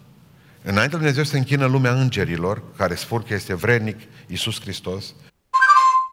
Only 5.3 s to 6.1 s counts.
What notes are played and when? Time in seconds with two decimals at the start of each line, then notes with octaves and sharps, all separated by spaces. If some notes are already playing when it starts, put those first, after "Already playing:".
5.54 C6
5.61 G6
5.68 D6
5.75 C6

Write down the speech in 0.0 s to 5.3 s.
Înainte Dumnezeu se închină lumea îngerilor, care spun că este vrednic Iisus Hristos,